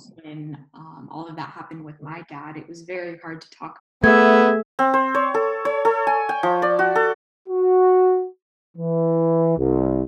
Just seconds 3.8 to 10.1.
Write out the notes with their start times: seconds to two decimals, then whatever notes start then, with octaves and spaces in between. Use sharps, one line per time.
4.04 A3 B3 G#4 E5 G#6
4.79 C4
4.94 C5
5.15 C#5
5.34 A4
5.65 C#5
5.85 A4
6.07 G#5
6.29 G5
6.43 F3
6.62 D5
6.79 F#4
6.95 A4
7.49 F#4
8.77 E3
9.58 C2